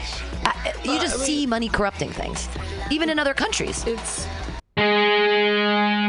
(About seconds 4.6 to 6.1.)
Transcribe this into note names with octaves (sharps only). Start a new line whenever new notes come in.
G#3 G#4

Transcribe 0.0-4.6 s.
Uh, You just see money corrupting things, even in other countries. It's